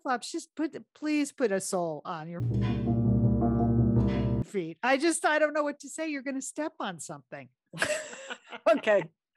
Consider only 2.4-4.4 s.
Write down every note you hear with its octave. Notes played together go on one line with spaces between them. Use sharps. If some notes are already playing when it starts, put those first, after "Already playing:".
Already playing: A#1
C2
A#2
A#2
C2
C2
A#2
A#2
C2
C2
A#2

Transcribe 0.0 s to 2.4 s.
flops, just put, please put a sole on your